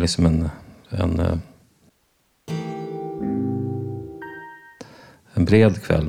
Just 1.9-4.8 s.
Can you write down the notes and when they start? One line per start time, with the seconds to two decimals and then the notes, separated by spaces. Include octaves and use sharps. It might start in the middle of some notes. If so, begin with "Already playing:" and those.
2.48 D#3 E3 A3 G4
3.18 D#2 G#2 C3
4.22 A#5 G6